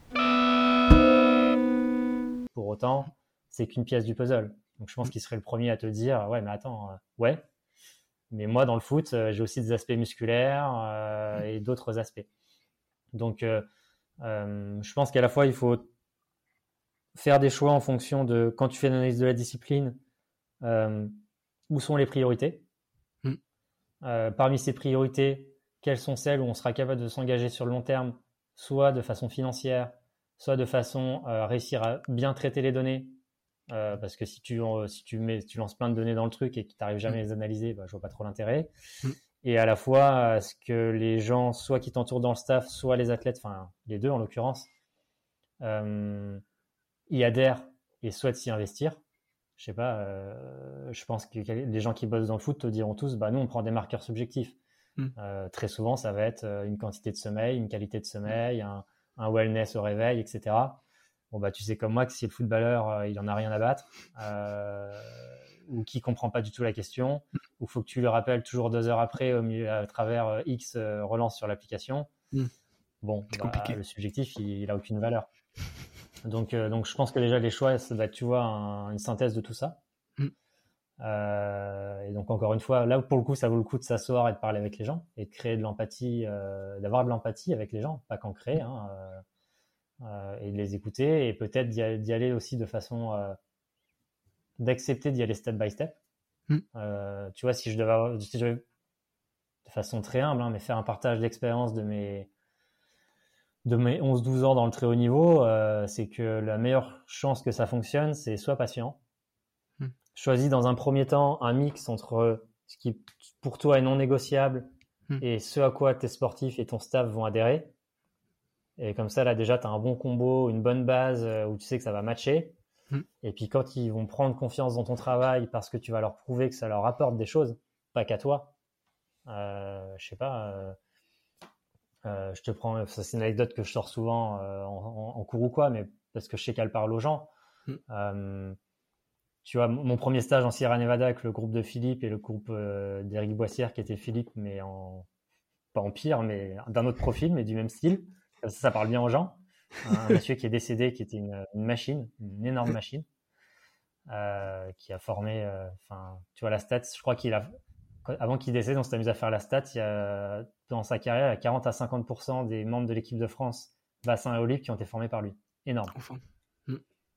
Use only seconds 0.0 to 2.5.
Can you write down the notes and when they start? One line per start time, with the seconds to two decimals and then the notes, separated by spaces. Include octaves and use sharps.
0.16 B3 D5 E5
0.90 C4 D#4 B4